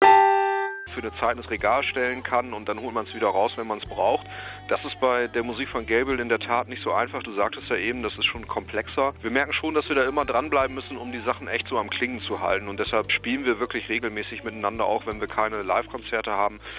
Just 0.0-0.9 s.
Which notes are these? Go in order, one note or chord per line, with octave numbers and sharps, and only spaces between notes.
G4 A5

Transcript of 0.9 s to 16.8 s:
für eine Zeit ins Regal stellen kann und dann holt man es wieder raus, wenn man es braucht. Das ist bei der Musik von Gabriel in der Tat nicht so einfach. Du sagtest ja eben, das ist schon komplexer. Wir merken schon, dass wir da immer dranbleiben müssen, um die Sachen echt so am Klingen zu halten. Und deshalb spielen wir wirklich regelmäßig miteinander, auch wenn wir keine Live-Konzerte haben.